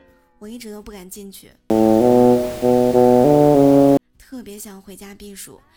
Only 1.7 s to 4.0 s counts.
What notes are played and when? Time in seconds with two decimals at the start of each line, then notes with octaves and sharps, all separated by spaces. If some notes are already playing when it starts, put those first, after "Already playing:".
Already playing: A2
2.01 B2
2.62 B2
2.94 B2
3.24 D3
3.55 C#3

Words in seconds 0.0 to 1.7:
我一直都不敢进去，